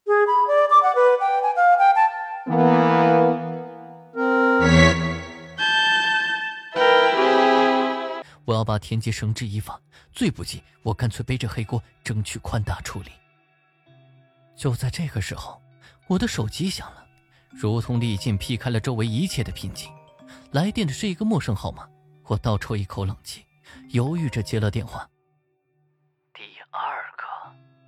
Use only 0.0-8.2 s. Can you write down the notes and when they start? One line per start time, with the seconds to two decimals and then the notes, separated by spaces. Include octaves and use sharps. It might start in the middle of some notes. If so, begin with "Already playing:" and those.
0.07 G#4
0.27 B5
0.47 D5
0.70 D6
0.83 F#5
0.95 B4
1.20 G5
1.43 G#5
1.56 F5
1.79 G5
1.96 A5
2.48 E3 A#3 B3
4.16 C4 A#4
4.59 E2 C#5 B6
5.59 A5 G6
6.76 E4 A#4 B4 G5
7.17 C4 G4 G#4